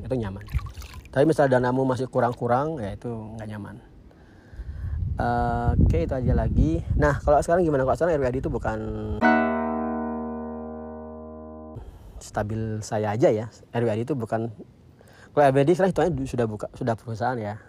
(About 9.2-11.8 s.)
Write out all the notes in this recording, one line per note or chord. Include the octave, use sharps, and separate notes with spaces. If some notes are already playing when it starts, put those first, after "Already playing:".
D#2 D#4 E5 F#5 F#6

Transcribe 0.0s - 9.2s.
Itu nyaman tapi misalnya danamu masih kurang-kurang ya itu nggak nyaman uh, oke okay, itu aja lagi nah kalau sekarang gimana kalau sekarang RWAD itu bukan